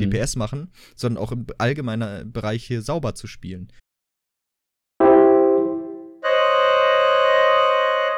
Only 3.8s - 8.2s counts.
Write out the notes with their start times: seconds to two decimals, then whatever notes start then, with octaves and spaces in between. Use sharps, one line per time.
5.00 E4 G4 C5
6.24 C5 C#5 D#5 F#6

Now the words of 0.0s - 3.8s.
DPS machen, sondern auch im allgemeinen Bereich hier sauber zu spielen.